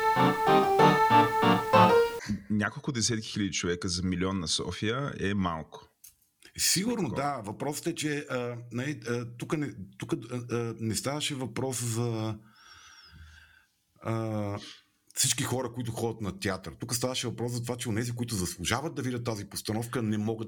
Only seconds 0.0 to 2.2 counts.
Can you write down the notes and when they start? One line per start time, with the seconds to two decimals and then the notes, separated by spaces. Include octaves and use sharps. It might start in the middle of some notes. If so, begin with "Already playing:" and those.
Already playing: A4
0.16 C3 F#3 A#3 D4
0.47 D#3 G3 C4 D#4 G4
0.63 G4
0.79 D3 F#3 A#3 D#4 A4
1.10 A#2 A3 D4
1.42 A#2 F#3 A#3 D4
1.73 A2 F#3 A3 D#4 C5
1.89 A#4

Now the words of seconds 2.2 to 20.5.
Няколко десетки хиляди човека за милион на София е малко. Сигурно, да. Въпросът е, че нали, тук, не, тук а, не ставаше въпрос за а, всички хора, които ходят на театър. Тук ставаше въпрос за това, че онези, които заслужават да видят тази постановка, не могат